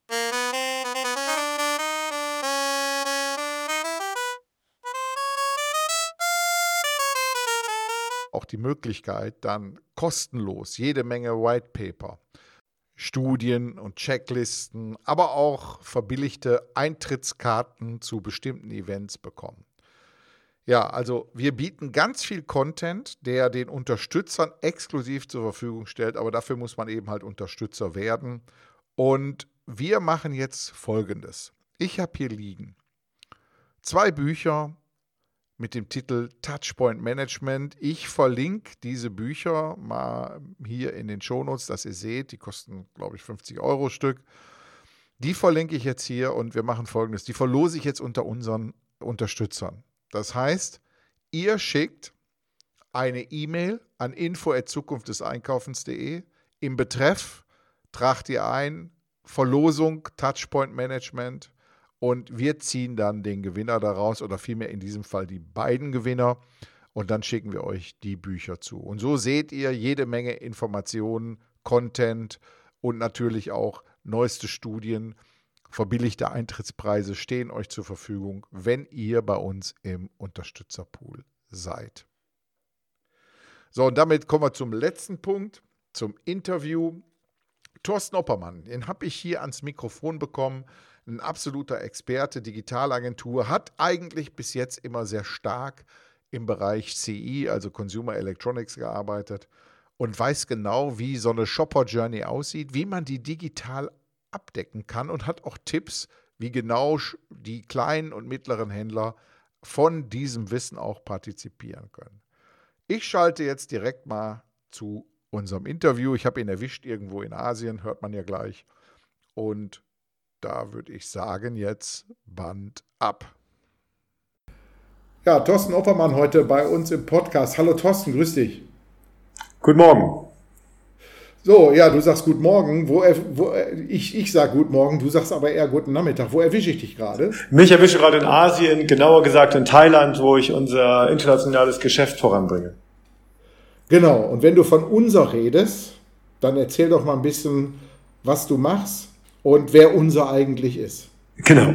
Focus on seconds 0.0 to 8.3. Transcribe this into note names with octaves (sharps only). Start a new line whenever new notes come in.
A#3
B3
C4
B3
C4
B3
C#4
D#4
D4
D4
D#4
D4
C#4
C#4
D4
D#4
E4
G4
B4
B4
C5
C#5
C#5
D5
D#5
E5
F5
D5
C#5
C5
B4
A#4
A#4
A4
A#4
B4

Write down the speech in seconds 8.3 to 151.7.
auch die Möglichkeit, dann kostenlos jede Menge White Paper, Studien und Checklisten, aber auch verbilligte Eintrittskarten zu bestimmten Events bekommen. Ja, also wir bieten ganz viel Content, der den Unterstützern exklusiv zur Verfügung stellt, aber dafür muss man eben halt Unterstützer werden. Und wir machen jetzt Folgendes. Ich habe hier liegen zwei Bücher mit dem Titel Touchpoint Management. Ich verlinke diese Bücher mal hier in den Shownotes, dass ihr seht. Die kosten, glaube ich, 50 Euro Stück. Die verlinke ich jetzt hier und wir machen folgendes. Die verlose ich jetzt unter unseren Unterstützern. Das heißt, ihr schickt eine E-Mail an info@zukunftdeseinkaufens.de. Im Betreff tragt ihr ein Verlosung Touchpoint Management und wir ziehen dann den Gewinner daraus oder vielmehr in diesem Fall die beiden Gewinner und dann schicken wir euch die Bücher zu. Und so seht ihr jede Menge Informationen, Content und natürlich auch neueste Studien Verbilligte Eintrittspreise stehen euch zur Verfügung, wenn ihr bei uns im Unterstützerpool seid. So, und damit kommen wir zum letzten Punkt. zum Interview. Thorsten Oppermann, den habe ich hier ans Mikrofon bekommen. Ein absoluter Experte, Digitalagentur, hat eigentlich bis jetzt immer sehr stark im Bereich CI, also Consumer Electronics, gearbeitet und weiß genau, wie so eine Shopper Journey aussieht, wie man die digital abdecken kann und hat auch Tipps, wie genau die kleinen und mittleren Händler von diesem Wissen auch partizipieren können. Ich schalte jetzt direkt mal zu unserem Interview. Ich habe ihn erwischt irgendwo in Asien, hört man ja gleich. Und da würde ich sagen, jetzt Band ab. Ja, Thorsten Oppermann heute bei uns im Podcast. Hallo Thorsten, grüß dich. Guten Morgen. So, ja, du sagst Guten Morgen. Wo, wo, ich ich sage Guten Morgen, du sagst aber eher Guten Nachmittag. Wo erwische ich dich gerade? Mich erwische gerade in Asien, genauer gesagt in Thailand, wo ich unser internationales Geschäft voranbringe. Genau, und wenn du von unser redest, dann erzähl doch mal ein bisschen, was du machst und wer unser eigentlich ist. Genau,